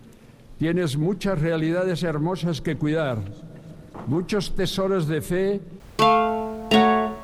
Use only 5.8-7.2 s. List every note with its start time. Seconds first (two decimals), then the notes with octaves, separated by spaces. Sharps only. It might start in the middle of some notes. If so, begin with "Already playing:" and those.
5.99 A3 F5
6.71 A3 F#4 C#5 F#5 A#5